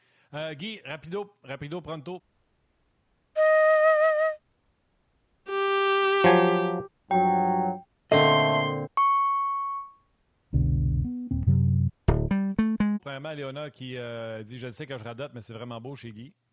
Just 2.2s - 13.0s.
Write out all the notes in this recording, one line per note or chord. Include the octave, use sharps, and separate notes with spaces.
D#5
G4
F3 F#3 G#5
G2 F3 F#3 G5
A#2 D3 A3 C4 D#5 C6
C#6
F1 C2 B2 D3
B3
D#1 C4
F#2 C3 F#3
D1
G3
A3
G#3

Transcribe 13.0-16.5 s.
Premièrement, Léona qui euh, dit Je sais que je radote, mais c'est vraiment beau chez Guy.